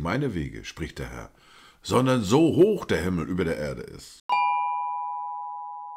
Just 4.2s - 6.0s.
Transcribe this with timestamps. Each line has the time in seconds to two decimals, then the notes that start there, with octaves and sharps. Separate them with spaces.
4.29 G#5 B5